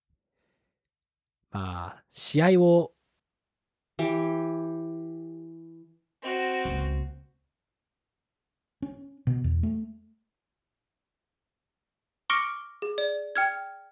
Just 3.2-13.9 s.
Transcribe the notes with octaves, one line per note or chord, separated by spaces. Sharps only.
E3 G4 G5
C4 F#4
C#2 A#3
C#4
B2
E2
A3
C#6 D6 F6 A#6 C#7 D7
G#4
D5
G5 F6 G#6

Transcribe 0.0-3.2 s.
まあ、試合を